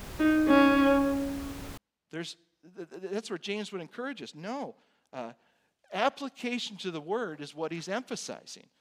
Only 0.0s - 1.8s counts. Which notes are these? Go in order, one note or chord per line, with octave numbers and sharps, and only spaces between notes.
D#4
C#4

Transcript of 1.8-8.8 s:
there's, that's where James would encourage us. No, uh, application to the word is what he's emphasizing.